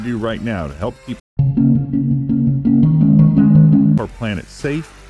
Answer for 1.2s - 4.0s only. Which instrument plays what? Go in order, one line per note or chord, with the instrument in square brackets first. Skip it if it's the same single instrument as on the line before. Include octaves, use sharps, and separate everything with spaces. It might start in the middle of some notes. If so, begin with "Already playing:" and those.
[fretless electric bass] C#3
A#3 C#4
C#3
A#3 C#4
C#3
A#3 C#4
C#3
A#3 C#4
D#3
G#3 C#4
D#3
G#3 C#4
D#3
G#3 C#4